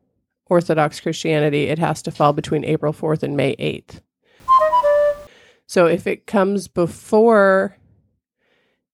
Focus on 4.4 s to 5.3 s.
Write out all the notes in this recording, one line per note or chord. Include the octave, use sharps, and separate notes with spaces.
C6
D#5
B5
D5